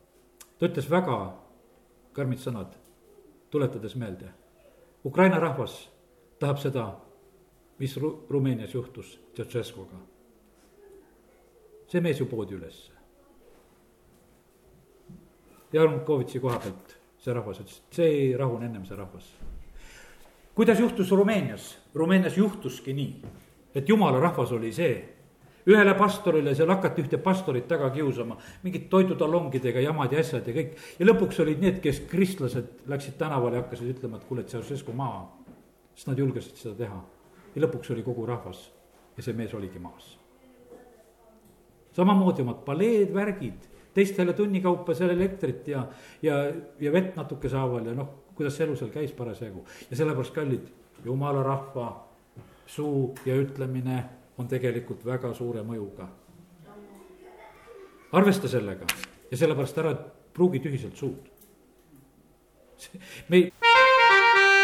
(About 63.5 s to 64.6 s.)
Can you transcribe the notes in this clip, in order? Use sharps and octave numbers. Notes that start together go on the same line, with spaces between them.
A#4
C5
C5
A#4
G4
A#4
G4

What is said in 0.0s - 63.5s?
ta ütles väga karmid sõnad, tuletades meelde. Ukraina rahvas tahab seda, mis Ru-, Rumeenias juhtus Tšetšeskoga. see mees ju poodi ülesse Janukovitši koha pealt see rahvas ütles, et see ei rahune ennem see rahvas. kuidas juhtus Rumeenias? Rumeenias juhtuski nii, et jumala rahvas oli see. ühele pastorile seal hakati ühte pastorit taga kiusama, mingid toidutalongidega jamad ja asjad ja kõik. ja lõpuks olid need, kes kristlased läksid tänavale ja hakkasid ütlema, et kuule, et Ceausescu maha. sest nad julgesid seda teha. ja lõpuks oli kogu rahvas ja see mees oligi maas. samamoodi omad paleed, värgid teistele tunni kaupa seal elektrit ja, ja, ja vett natukese haaval ja noh, kuidas see elu seal käis parasjagu. ja sellepärast, kallid, jumala rahva suu ja ütlemine on tegelikult väga suure mõjuga. arvesta sellega ja sellepärast ära pruugi tühiselt suud. meil,